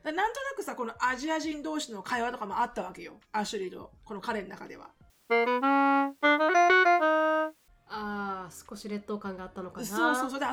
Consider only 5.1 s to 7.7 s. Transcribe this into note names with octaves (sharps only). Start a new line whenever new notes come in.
A#3
B3
C#4
D4
D#4
F#4
F4
F#4
F4
D#4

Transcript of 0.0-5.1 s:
だなんとなくさ、このアジア人同士の会話とかもあったわけよ。アシュリーと、この彼の中では。